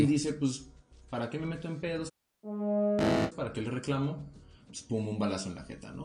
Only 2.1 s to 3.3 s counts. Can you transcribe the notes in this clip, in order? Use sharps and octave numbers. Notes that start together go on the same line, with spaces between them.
G#3
G#1 E2 A2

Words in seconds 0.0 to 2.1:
él dice, pues, ¿para qué me meto en pedos?